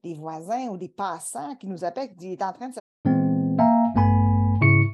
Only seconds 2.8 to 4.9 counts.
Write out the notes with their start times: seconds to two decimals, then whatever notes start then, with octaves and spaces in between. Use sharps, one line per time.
3.05 A#2 E3 G#3 B3 C4
3.58 A#3 E5 F5 G#5 A#5
3.94 A1 G2 A3 B3 G#5 B5
4.61 G#2 C#3 E4 C#6 C#7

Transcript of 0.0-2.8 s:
voisins ou des passants qui nous appellent, qui disent, il est en train de se